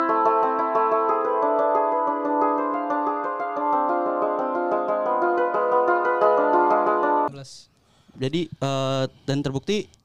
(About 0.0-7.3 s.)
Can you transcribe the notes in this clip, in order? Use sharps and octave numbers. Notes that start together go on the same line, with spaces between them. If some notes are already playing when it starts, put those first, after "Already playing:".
Already playing: C4 E4
A3
A3
C4
E4
A3
A3
G#4
B4
D4
D4
G#4
B4
D4
D4
G#4
C5
F5
D4
G#4
C5
F5
D4
C4
F4
G#3
G#3
C4
F4
G#3
G#3
B3
F4
B4
G#3
B3
F4
B4
G#3
D4
F4
G#3
G#3
D4